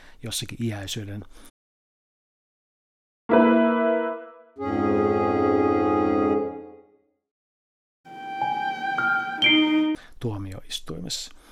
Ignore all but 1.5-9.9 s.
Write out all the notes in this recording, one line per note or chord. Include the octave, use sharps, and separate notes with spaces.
A#3 E4 B4
F2 G#2 C#4 G#4
G5
G#5
F6
D#4 C7 D7 G7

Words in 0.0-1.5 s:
jossakin iäisyyden